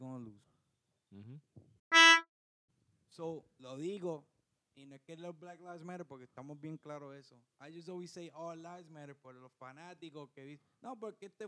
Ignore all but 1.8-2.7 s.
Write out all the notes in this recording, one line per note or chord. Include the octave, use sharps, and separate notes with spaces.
E4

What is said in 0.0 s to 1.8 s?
going to lose. Ujú.